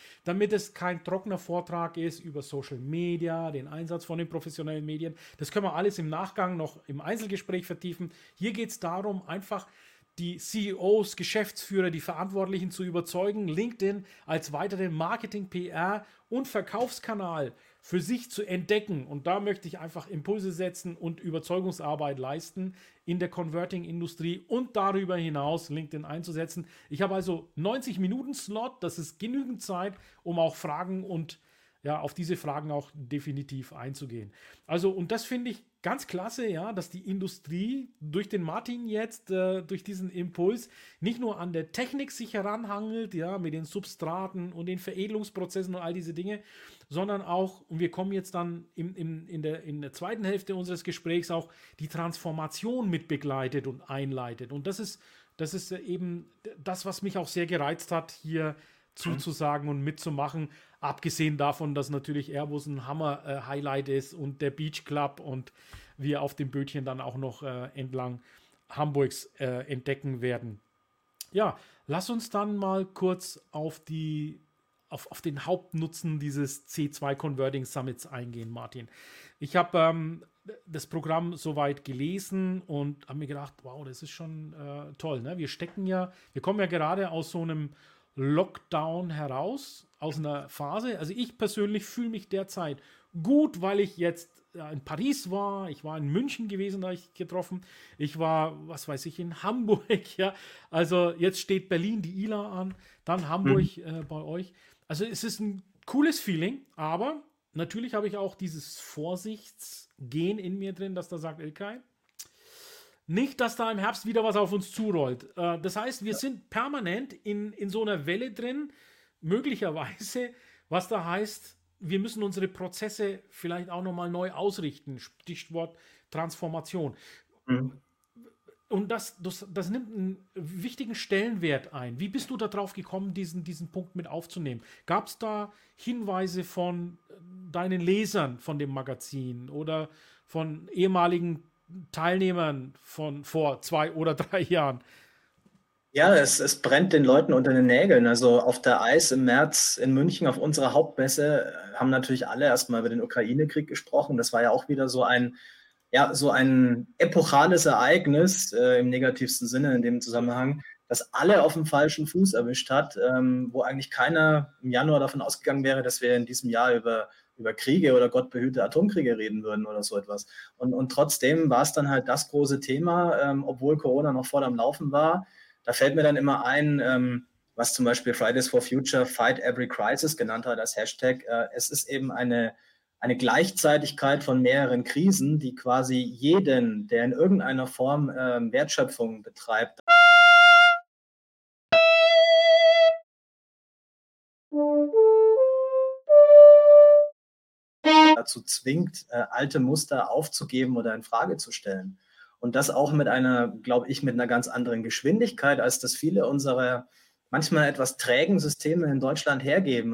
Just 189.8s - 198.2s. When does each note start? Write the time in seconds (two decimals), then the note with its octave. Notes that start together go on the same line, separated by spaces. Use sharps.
189.89 F5
191.73 E5
194.54 D4
194.93 A4
195.36 C5
196.10 D5
197.86 D#4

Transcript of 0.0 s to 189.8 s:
damit es kein trockener Vortrag ist über Social Media, den Einsatz von den professionellen Medien. Das können wir alles im Nachgang noch im Einzelgespräch vertiefen. Hier geht es darum, einfach die CEOs, Geschäftsführer, die Verantwortlichen zu überzeugen, LinkedIn als weiteren Marketing, PR und Verkaufskanal für sich zu entdecken. Und da möchte ich einfach Impulse setzen und Überzeugungsarbeit leisten in der Converting-Industrie und darüber hinaus LinkedIn einzusetzen. Ich habe also 90 Minuten Slot, das ist genügend Zeit, um auch Fragen und ja, auf diese Fragen auch definitiv einzugehen. Also, und das finde ich ganz klasse, ja, dass die Industrie durch den Martin jetzt, äh, durch diesen Impuls, nicht nur an der Technik sich heranhangelt, ja, mit den Substraten und den Veredelungsprozessen und all diese Dinge, sondern auch, und wir kommen jetzt dann im, im, in, der, in der zweiten Hälfte unseres Gesprächs auch die Transformation mit begleitet und einleitet. Und das ist, das ist eben das, was mich auch sehr gereizt hat, hier zuzusagen und mitzumachen. Abgesehen davon, dass natürlich Airbus ein Hammer-Highlight äh, ist und der Beach Club und wir auf dem Bötchen dann auch noch äh, entlang Hamburgs äh, entdecken werden. Ja, lass uns dann mal kurz auf die auf, auf den Hauptnutzen dieses C2 Converting Summits eingehen, Martin. Ich habe ähm, das Programm soweit gelesen und habe mir gedacht, wow, das ist schon äh, toll. Ne? Wir stecken ja, wir kommen ja gerade aus so einem Lockdown heraus, aus einer Phase. Also ich persönlich fühle mich derzeit gut, weil ich jetzt in Paris war, ich war in München gewesen, da ich getroffen. Ich war, was weiß ich, in Hamburg, ja. Also jetzt steht Berlin, die ILA an, dann Hamburg mhm. äh, bei euch. Also es ist ein cooles Feeling, aber natürlich habe ich auch dieses Vorsichtsgehen in mir drin, dass da sagt, Ilkay, nicht, dass da im Herbst wieder was auf uns zurollt. Äh, das heißt, wir sind permanent in, in so einer Welle drin, möglicherweise, was da heißt, wir müssen unsere Prozesse vielleicht auch nochmal neu ausrichten. Stichwort Transformation. Mhm. Und das, das, das nimmt einen wichtigen Stellenwert ein. Wie bist du darauf gekommen, diesen, diesen Punkt mit aufzunehmen? Gab es da Hinweise von deinen Lesern von dem Magazin oder von ehemaligen Teilnehmern von vor zwei oder drei Jahren? Ja, es, es brennt den Leuten unter den Nägeln. Also auf der Eis im März in München auf unserer Hauptmesse äh, haben natürlich alle erstmal über den Ukraine-Krieg gesprochen. Das war ja auch wieder so ein ja, so ein epochales Ereignis äh, im negativsten Sinne in dem Zusammenhang, das alle auf dem falschen Fuß erwischt hat, ähm, wo eigentlich keiner im Januar davon ausgegangen wäre, dass wir in diesem Jahr über, über Kriege oder Gott Atomkriege reden würden oder so etwas. Und, und trotzdem war es dann halt das große Thema, ähm, obwohl Corona noch voll am Laufen war. Da fällt mir dann immer ein, ähm, was zum Beispiel Fridays for Future Fight Every Crisis genannt hat als Hashtag. Äh, es ist eben eine eine Gleichzeitigkeit von mehreren Krisen, die quasi jeden, der in irgendeiner Form äh, Wertschöpfung betreibt,